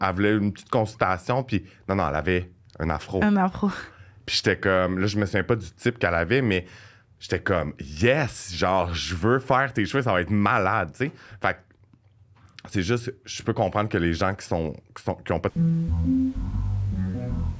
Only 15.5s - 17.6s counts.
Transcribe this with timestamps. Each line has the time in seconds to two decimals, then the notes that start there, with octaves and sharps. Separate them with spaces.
15.56 E3
15.88 E2
16.04 C4
16.35 F#1
16.50 G1
16.92 F#2
17.14 B2
17.29 E1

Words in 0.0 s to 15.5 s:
Elle voulait une petite consultation, puis non, non, elle avait un afro. Un afro. Puis j'étais comme. Là, je me souviens pas du type qu'elle avait, mais j'étais comme, yes, genre, je veux faire tes cheveux, ça va être malade, tu sais. Fait c'est juste, je peux comprendre que les gens qui sont, qui sont, qui ont pas